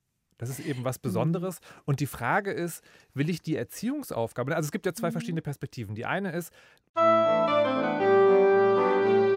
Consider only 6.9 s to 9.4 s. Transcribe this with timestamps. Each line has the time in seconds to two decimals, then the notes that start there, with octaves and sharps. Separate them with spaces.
6.97 A2 E4 E5
7.23 E3 A3 D4
7.48 A2 D4 D5
7.65 C4 C5
7.73 E3 A3 D4
7.82 B3 B4
7.99 A2 G3 G4
8.24 F#3 B3 D4
8.50 A2
8.75 F#3 B3 D4
9.01 A2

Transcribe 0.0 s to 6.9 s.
das ist eben was Besonderes. Und die Frage ist, will ich die Erziehungsaufgabe, also es gibt ja zwei verschiedene Perspektiven. Die eine ist,